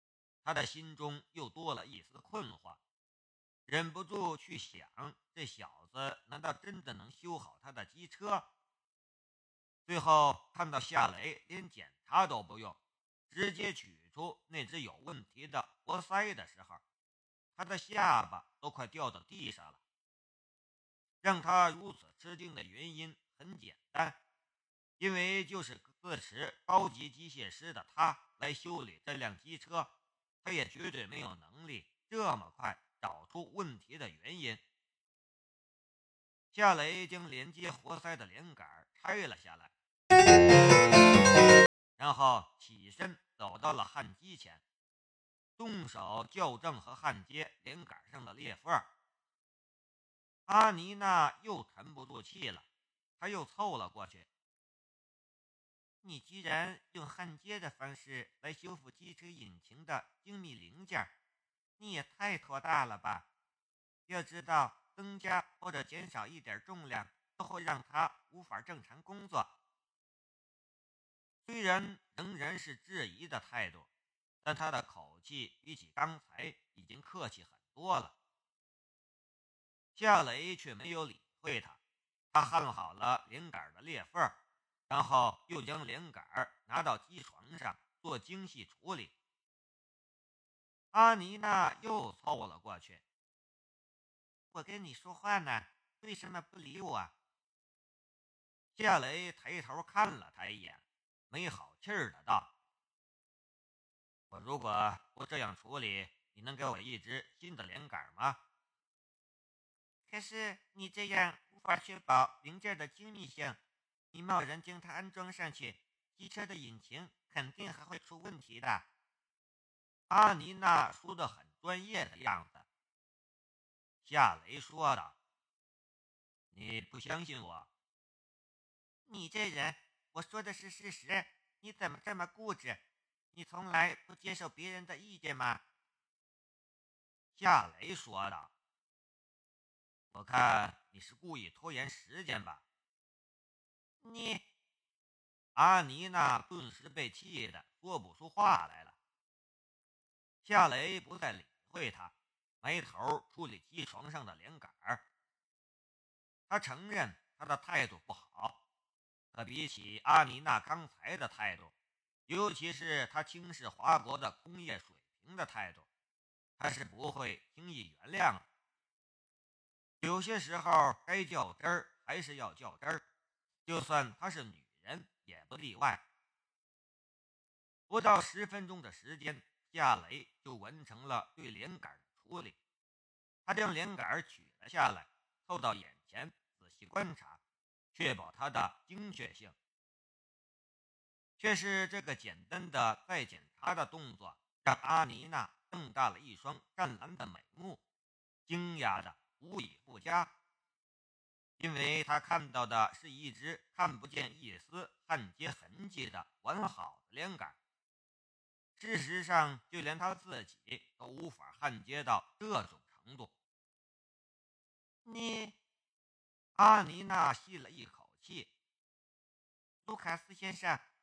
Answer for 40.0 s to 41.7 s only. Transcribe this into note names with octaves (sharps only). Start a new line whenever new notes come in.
F#4
G4
F2 F#4 G#4
C#3 F3 A#3
A#2 A4 B4
F3 A3 D4 F4
G2 C#5
C5
D#3 F#3 B4
A#4 C5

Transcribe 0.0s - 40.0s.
他的心中又多了一丝困惑。忍不住去想，这小子难道真的能修好他的机车？最后看到夏雷连检查都不用，直接取出那只有问题的活塞的时候，他的下巴都快掉到地上了。让他如此吃惊的原因很简单，因为就是自持高级机械师的他来修理这辆机车，他也绝对没有能力这么快。找出问题的原因。夏雷将连接活塞的连杆拆了下来，